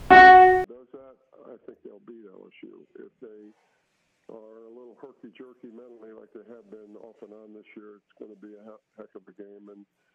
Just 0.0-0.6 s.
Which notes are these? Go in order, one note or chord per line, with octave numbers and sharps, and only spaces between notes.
F#4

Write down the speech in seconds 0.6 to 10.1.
does that, I think they'll beat LSU. If they are a little herky-jerky mentally like they have been off and on this year, it's going to be a heck of a game. And